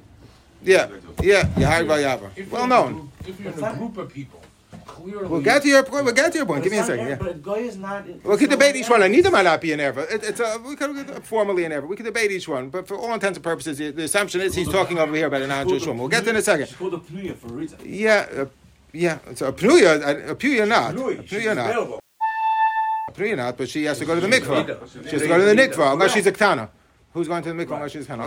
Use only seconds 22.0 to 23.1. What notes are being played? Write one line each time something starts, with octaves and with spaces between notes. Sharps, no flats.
A5